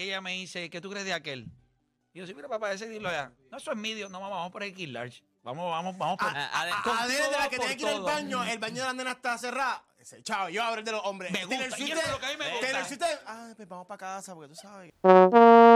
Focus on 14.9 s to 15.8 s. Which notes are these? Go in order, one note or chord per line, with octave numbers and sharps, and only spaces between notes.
F#3
A#3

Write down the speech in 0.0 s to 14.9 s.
ella me dice, ¿qué tú crees de aquel? Y yo, sí, mira, papá, ese dilo ya. No, eso es medio. No, vamos, vamos por el Kill Large. Vamos, vamos, vamos por. Ah, Adel- A Contigo Adele, de la que por tiene que ir al todo. baño, el baño de la nena está cerrado. Chao, yo abro el de los hombres. Me gusta, Taylor y Swift eso es lo que a mí me gusta. Taylor Swift es, ah, pues vamos para casa, porque tú sabes.